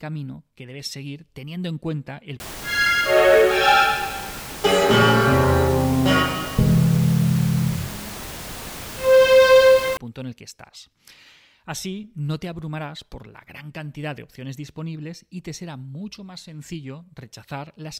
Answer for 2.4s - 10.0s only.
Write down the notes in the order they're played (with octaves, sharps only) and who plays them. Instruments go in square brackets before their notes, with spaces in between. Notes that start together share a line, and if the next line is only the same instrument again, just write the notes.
[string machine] F6 G#6 C7
F#4 A4 C#5 D#5
G5 G#5 E6 F6 G#6 A6
[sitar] F#2 G4 G#4
[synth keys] A#2 F3 A3 [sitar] C#3 G3
[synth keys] E2 C3
[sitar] D#3 F#3
[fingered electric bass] F#1 C3 E3 G#3
[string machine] C5